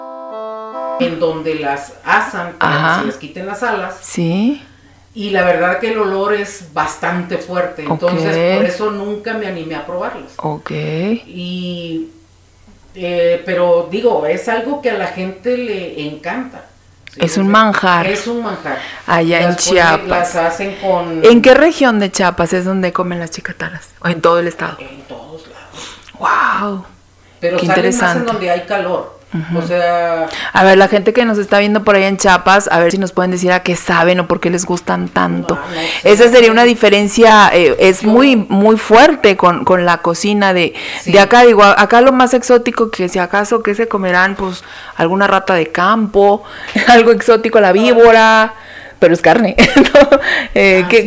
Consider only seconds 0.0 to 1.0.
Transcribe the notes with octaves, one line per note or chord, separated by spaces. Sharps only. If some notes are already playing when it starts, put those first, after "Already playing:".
Already playing: C4 E4
A3 E5
C4 E4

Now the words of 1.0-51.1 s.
en donde las asan para Ajá. que se les quiten las alas. Sí. Y la verdad que el olor es bastante fuerte. Entonces, por eso nunca me animé a probarlas. Ok. Y. eh, pero digo, es algo que a la gente le encanta. ¿Sí? Es un manjar. Es un manjar. Allá en Las Chiapas. Las hacen con. ¿En qué región de Chiapas es donde comen las chicatanas? ¿O en todo el estado? En todos lados. ¡Wow! Pero Qué salen más en donde hay calor. O sea, A ver, la gente que nos está viendo por allá en Chiapas, a ver si nos pueden decir a qué saben o por qué les gustan tanto. Esa sería una diferencia, eh, es muy muy fuerte con, con la cocina de, Sí. de acá. Digo, acá lo más exótico que si acaso que se comerán, pues alguna rata de campo, algo exótico, la víbora, pero es carne. ¿no? Eh, Ah, ¿qué, sí.